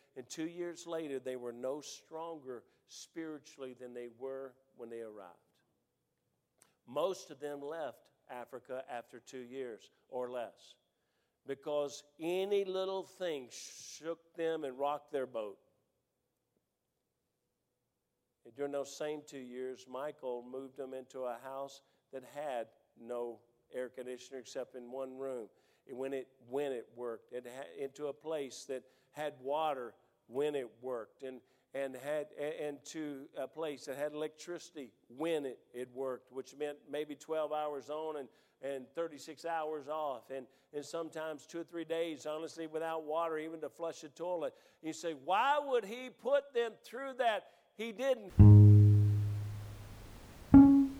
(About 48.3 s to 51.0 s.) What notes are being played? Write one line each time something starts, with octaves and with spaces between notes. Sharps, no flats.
G#2
C#4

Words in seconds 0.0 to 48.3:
And two years later, they were no stronger spiritually than they were when they arrived. Most of them left Africa after two years or less because any little thing shook them and rocked their boat. And during those same two years, Michael moved them into a house that had no air conditioner except in one room. And When it, when it worked, it into a place that had water when it worked, and, and, had, and to a place that had electricity when it, it worked, which meant maybe 12 hours on and, and 36 hours off, and, and sometimes two or three days, honestly, without water, even to flush a toilet. You say, why would he put them through that? He didn't.